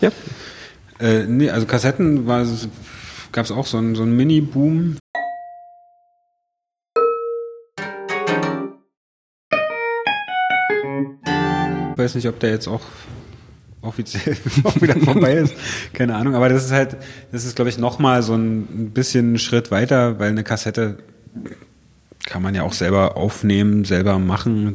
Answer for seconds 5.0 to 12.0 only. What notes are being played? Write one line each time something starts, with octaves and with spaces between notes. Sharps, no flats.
F5
A#4
G3 A#4
G#4 C#5 D#5 F#5 A#5
D#3 F3 G3 C#4 D#4
A#4 D5 E5
D#5
A#4
G#5
F#5
F#5
G#4
C#3
E2 D3 F3 G4 A5 B5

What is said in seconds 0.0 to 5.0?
Ja. Äh, nee, also Kassetten gab es auch so einen, so einen Mini-Boom.